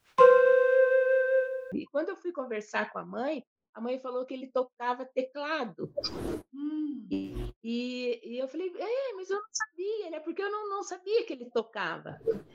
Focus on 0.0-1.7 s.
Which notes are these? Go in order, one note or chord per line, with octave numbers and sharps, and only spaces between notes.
B4 C5 C6